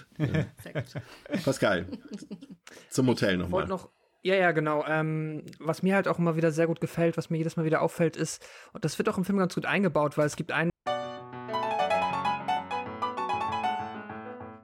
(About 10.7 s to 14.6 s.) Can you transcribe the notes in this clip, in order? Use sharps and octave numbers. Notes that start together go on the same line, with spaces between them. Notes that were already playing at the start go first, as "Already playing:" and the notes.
B2 D5 F#5
B2
B2
B2
A3
B5
A3 A5
G#5
F#2 D5 F#5
E5 G#5
F#2
G#5 B5
C#3 A5 C#6
G#3 G#5 B5
F#2
F#5 A5
F#2
B3 G#5 B5
A2
B3 B5 D6
F#3 A5 C#6
G#5 B5
A2
A5 C#6
A2 G#5 B5
G#3 F#5 A5
A2
G#3
A2
B3
A2